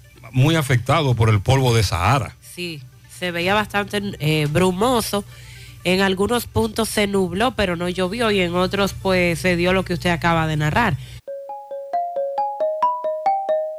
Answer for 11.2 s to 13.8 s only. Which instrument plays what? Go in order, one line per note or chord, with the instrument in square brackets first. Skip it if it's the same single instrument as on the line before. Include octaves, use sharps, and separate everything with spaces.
[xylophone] C#5
G#5
C#5
F5
C#5
G#5
D#5
B5
D#5
G5
D#5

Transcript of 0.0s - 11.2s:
muy afectado por el polvo de Sahara. Sí, se veía bastante eh, brumoso. En algunos puntos se nubló, pero no llovió y en otros pues se dio lo que usted acaba de narrar.